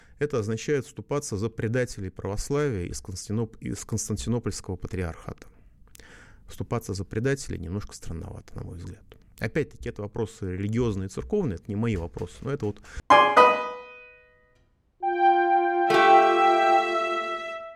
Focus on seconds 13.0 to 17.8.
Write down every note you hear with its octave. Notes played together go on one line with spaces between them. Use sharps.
G#4 D5 G#5 C6
B4 D#5 B5
F4 G5
A3 G4 E5